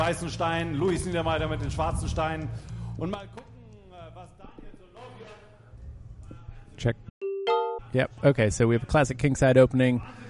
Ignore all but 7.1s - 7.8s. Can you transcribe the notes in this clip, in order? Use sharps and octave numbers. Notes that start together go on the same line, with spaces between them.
G4
A#4 F5 A5 D#6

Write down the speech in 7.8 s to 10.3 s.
Yep. Okay, so we have a classic kingside opening.